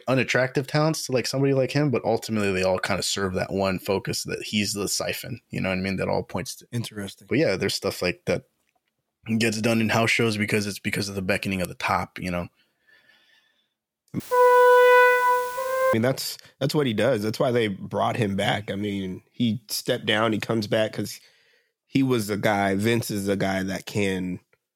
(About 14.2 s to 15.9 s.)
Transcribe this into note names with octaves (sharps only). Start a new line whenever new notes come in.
B4
C5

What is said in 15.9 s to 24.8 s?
mean, that's that's what he does. That's why they brought him back. I mean, he stepped down, he comes back because he was a guy. Vince is a guy that can